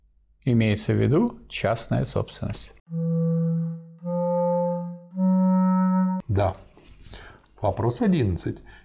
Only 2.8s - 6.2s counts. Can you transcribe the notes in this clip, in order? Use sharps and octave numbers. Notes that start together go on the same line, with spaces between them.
E3
F3
F#3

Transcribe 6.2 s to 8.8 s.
Да. Вопрос 11.